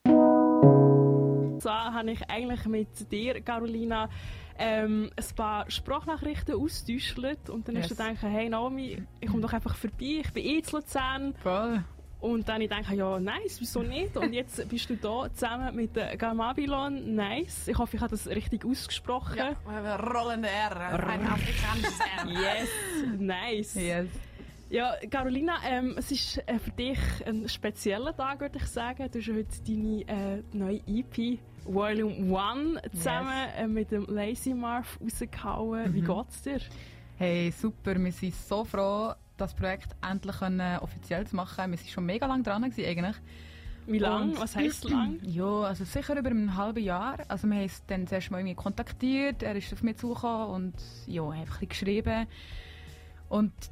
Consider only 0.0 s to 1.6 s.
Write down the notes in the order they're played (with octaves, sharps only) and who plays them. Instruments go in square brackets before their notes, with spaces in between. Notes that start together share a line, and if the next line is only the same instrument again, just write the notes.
[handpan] B3 D#4
[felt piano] C#3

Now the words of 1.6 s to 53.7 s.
zwar habe ich eigentlich mit dir, Carolina, ähm, ein paar Sprachnachrichten ausgetäuscht. Und dann hast du Yes. gedacht, hey Naomi, ich komme doch einfach vorbei, ich bin eh zu Luzern. Voll. Und dann ich denke ja, nice, wieso nicht? Und jetzt bist du da zusammen mit der Garmabilon, nice. Ich hoffe, ich habe das richtig ausgesprochen. Ja, rollende R. Ein afrikanisches R. Yes, nice. Yes. Ja, Carolina, ähm, es ist äh, für dich ein spezieller Tag, würde ich sagen. Du hast heute deine äh, neue EP Volume 1 zusammen äh, mit dem Lazy Marv rausgehauen. Wie geht's dir? Hey, super. Wir sind so froh, das Projekt endlich können, offiziell zu machen. Wir sind schon mega lange dran gewesen, eigentlich. Wie lang? Und- Was heisst lang? Ja, also sicher über ein halbes Jahr. Also wir haben es dann zuerst mal irgendwie kontaktiert, er ist auf mich zugekommen und ja, einfach ein geschrieben. Und